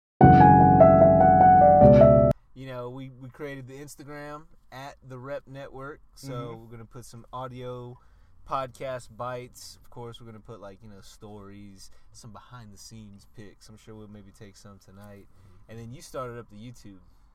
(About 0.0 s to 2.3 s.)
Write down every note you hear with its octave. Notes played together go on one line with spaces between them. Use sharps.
G#1 F#2 C#3 E3 G#3 F#5
G#5
F#5
E5
E5
F#5
F#5
D5
C#2 B2 G#3 D5
E5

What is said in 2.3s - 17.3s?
You know, we, we created the Instagram at the Rep Network. So Mm-hmm. we're gonna put some audio podcast bites. Of course, we're gonna put like you know stories, some behind the scenes pics. I'm sure we'll maybe take some tonight. And then you started up the YouTube.